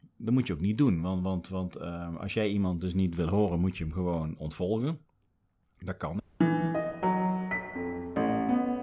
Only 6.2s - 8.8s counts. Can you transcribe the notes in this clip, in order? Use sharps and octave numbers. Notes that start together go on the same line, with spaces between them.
E3
D#5
F#3
B6
F2
A1
B3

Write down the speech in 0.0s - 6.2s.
Dat moet je ook niet doen, want, want, want als jij iemand dus niet wil horen, moet je hem gewoon ontvolgen. Dat kan.